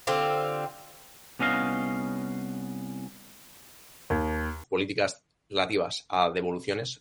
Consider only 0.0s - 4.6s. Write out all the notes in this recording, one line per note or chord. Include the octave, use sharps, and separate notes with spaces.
D3 C4 F4 G4
C2 B3 C#4 D#5 F5
D#2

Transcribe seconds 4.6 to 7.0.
políticas relativas a devoluciones,